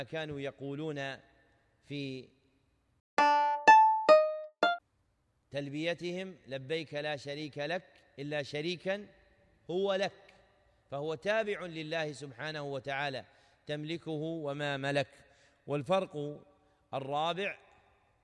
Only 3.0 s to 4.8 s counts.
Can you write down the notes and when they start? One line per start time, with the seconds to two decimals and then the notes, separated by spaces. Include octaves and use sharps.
3.18 D4
3.68 A5
4.09 D#5
4.63 F5